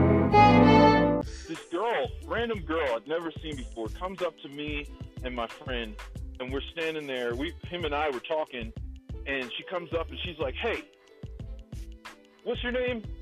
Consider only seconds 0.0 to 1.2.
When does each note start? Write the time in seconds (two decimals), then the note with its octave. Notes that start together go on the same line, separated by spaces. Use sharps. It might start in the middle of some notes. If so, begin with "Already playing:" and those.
Already playing: F2 C3 E3 G#3
0.32 A1 A2 F3 B3 D4 G#4
0.66 A4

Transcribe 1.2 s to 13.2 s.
this girl, random girl I'd never seen before, comes up to me and my friend, and we're standing there. We, him and I, were talking, and she comes up and she's like, "Hey, what's your name?"